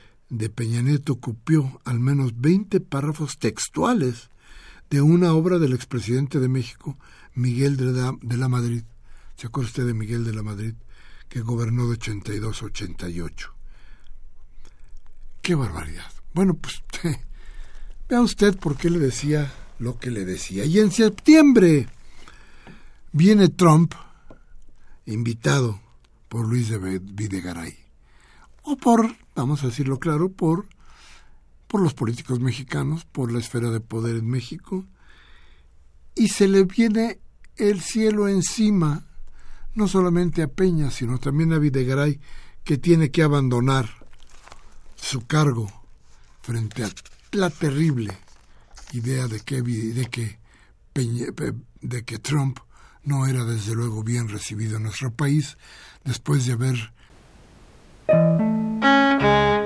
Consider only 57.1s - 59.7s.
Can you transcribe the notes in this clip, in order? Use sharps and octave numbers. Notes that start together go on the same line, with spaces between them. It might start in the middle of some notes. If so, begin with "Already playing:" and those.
E3 D5 D#5
A3
C#4
C#2 G#3